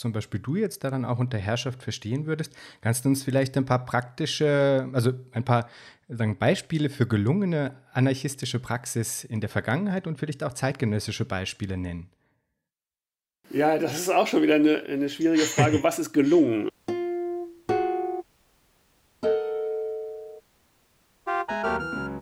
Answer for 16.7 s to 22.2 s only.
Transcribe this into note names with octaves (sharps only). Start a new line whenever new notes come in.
F4
F4 F#4 G#4
A4 A#4 D#5 F#5
F4 G4
G#3 E5 G#5 A#5 F#6
D#2 F#3 A3 G4 A#4 F6
E3 F6
C#2 C#3 F#3